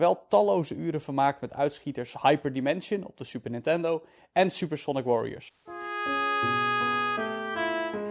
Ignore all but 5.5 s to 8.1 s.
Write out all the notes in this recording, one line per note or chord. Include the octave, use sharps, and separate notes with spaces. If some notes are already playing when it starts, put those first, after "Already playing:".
F4 G#4
C#4
B2
B3
A3 G4
E4 F4
G#3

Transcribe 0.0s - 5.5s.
wel talloze uren vermaakt met uitschieters Hyper Dimension op de Super Nintendo en Super Sonic Warriors